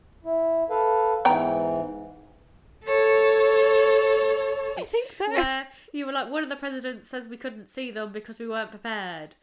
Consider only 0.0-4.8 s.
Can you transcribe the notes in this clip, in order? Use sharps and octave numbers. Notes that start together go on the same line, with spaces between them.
E4
A4 B4 F5
G#2 E3 B3 G5 A#5
A4 C#5